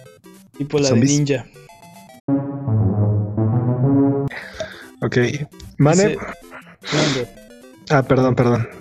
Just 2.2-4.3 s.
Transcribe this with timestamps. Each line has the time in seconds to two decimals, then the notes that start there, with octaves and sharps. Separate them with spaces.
2.28 C#3
2.67 A2
2.80 F#2
2.90 G#2
3.37 A2
3.53 B2
3.68 B2
3.83 C#3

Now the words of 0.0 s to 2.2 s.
tipo la Zombies. de Ninja.